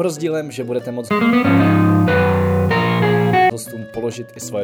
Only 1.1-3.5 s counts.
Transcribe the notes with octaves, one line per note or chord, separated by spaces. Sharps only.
G#3
A#3
B3
G#2 F3 C#4
D#4
F#2 D#3 F#3 B4
A#2 F3 A#4
G#4
F#4